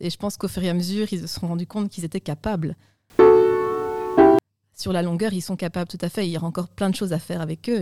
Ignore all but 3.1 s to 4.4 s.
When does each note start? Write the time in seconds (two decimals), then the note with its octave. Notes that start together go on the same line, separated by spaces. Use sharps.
3.19 F#4 A4
4.17 E4 G4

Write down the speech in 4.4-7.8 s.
Sur la longueur, ils sont capables tout à fait. Il y a encore plein de choses à faire avec eux.